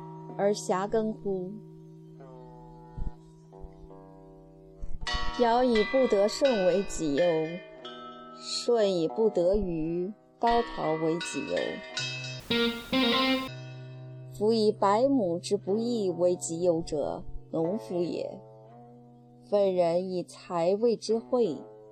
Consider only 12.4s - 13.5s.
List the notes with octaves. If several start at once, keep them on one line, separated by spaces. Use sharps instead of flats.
A#3
C4
A#3
C4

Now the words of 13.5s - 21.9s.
夫以百亩之不义为己忧者，农夫也。分人以财谓之惠，